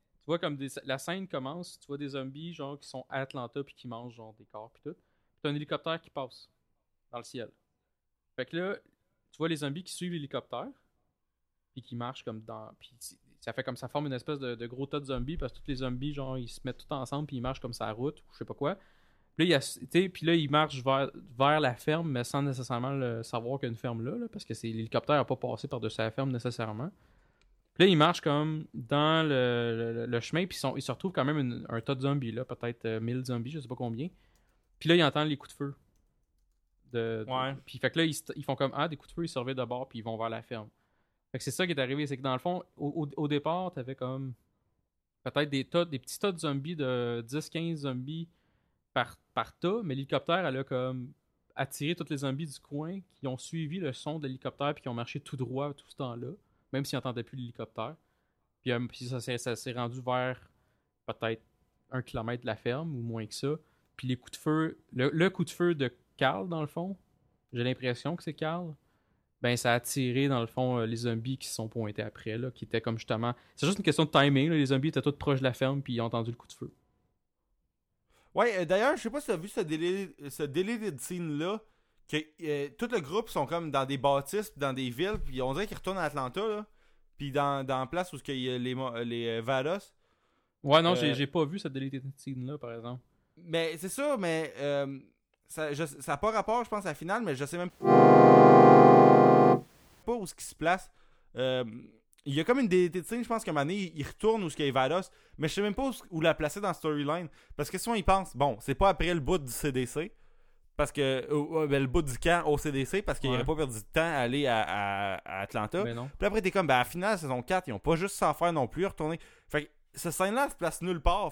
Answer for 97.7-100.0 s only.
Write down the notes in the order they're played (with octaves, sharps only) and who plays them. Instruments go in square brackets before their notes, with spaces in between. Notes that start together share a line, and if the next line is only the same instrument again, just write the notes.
[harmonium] C3 D#3 G#3 B3 F4 G4